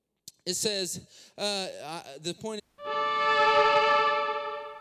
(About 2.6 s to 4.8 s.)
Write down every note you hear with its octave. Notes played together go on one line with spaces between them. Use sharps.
A4 D5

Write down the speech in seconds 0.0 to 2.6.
It says, uh, the point